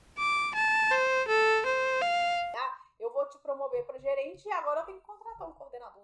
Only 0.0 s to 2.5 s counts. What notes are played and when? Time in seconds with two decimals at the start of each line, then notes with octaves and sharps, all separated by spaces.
0.18 D6
0.55 A5
0.91 C5
1.28 A4
1.66 C5
2.02 F5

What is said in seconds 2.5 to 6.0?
Ah, eu vou te promover para gerente e agora eu tenho que contratar um coordenador